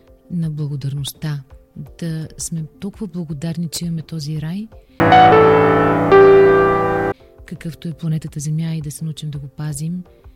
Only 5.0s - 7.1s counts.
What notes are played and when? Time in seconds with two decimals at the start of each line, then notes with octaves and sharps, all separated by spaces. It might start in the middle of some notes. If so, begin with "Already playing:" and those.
Already playing: A1 G2 E3
5.12 F#5
5.32 A4
6.12 G4